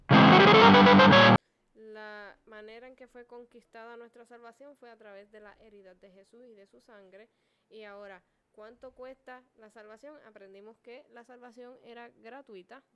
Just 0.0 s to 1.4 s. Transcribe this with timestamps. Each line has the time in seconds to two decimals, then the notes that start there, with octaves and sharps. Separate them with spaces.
0.11 C#3 E3 G#3 C4
0.32 F#4
0.40 G4
0.47 G#4
0.54 A4
0.61 G2 D3 G3 A#4
0.74 B4
0.86 B4
0.99 C5
1.11 A#2 G3 C#5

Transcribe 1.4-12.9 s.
La manera en que fue conquistada nuestra salvación fue a través de la herida de Jesús y de su sangre. Y ahora, ¿cuánto cuesta la salvación? Aprendimos que la salvación era gratuita.